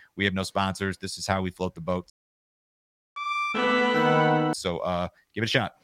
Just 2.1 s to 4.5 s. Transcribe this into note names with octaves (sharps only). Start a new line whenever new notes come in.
D6
A3 B3 B5 E6
D#3 A#3 F#5 G5 E6